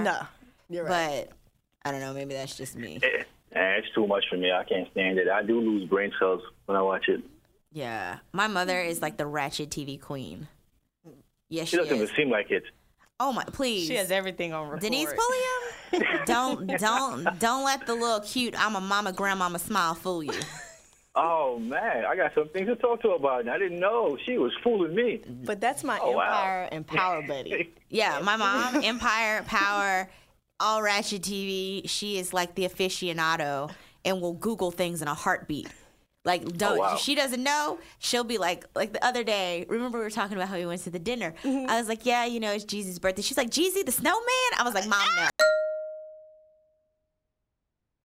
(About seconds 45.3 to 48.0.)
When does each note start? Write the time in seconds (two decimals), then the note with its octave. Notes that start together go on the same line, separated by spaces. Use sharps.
45.40 D#5 F6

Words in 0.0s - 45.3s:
no. You're right. but I don't know. Maybe that's just me. Eh, eh, it's too much for me. I can't stand it. I do lose brain cells when I watch it. Yeah, my mother is like the ratchet TV queen. Yes, She she, doesn't is. even seem like it. Oh my, please. she has everything on record. Denise Pulliam. don't don't don't let the little cute I'm a mama grandmama smile fool you. Oh man, I got some things to talk to her about. And I didn't know she was fooling me. But that's my Oh, wow. Empire and Power buddy. Yeah, my mom, Empire, Power, all ratchet TV. She is like the aficionado and will Google things in a heartbeat. Like don't Oh, wow. she doesn't know, she'll be like like the other day, remember we were talking about how we went to the dinner. Mm-hmm. I was like, Yeah, you know, it's Jeezy's birthday. She's like, Jeezy the snowman? I was like, Mom, no.